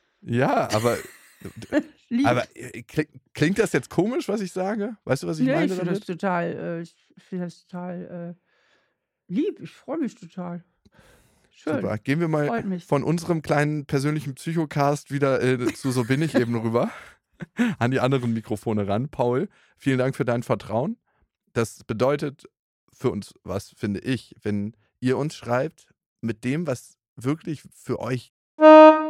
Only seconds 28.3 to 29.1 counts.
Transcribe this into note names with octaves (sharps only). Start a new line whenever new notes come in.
D#4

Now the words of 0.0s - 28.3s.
Ja, aber, Lieb. aber äh, kling- klingt das jetzt komisch, was ich sage? Weißt du, was ich nee, meine ich finde das total, äh, ich finde das total äh, lieb. Ich freue mich total. Schön. Super. Gehen wir mal von unserem kleinen persönlichen Psychocast wieder äh, zu So bin ich eben rüber. An die anderen Mikrofone ran. Paul, vielen Dank für dein Vertrauen. Das bedeutet für uns was, finde ich, wenn ihr uns schreibt mit dem, was wirklich für euch